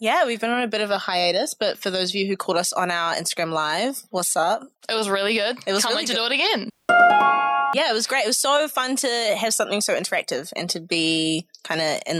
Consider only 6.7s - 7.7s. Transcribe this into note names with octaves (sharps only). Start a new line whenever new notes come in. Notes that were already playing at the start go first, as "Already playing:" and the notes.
F5
F5
G#5
C#6